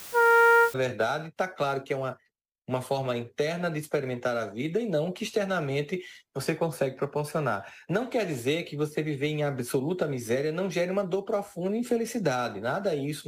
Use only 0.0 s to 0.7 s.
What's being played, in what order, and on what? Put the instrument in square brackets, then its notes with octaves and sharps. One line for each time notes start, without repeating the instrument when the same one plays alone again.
[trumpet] A#4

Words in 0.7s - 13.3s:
verdade está claro que é uma, uma forma interna de experimentar a vida e não que externamente você consegue proporcionar. Não quer dizer que você viver em absoluta miséria não gere uma dor profunda e infelicidade. Nada isso.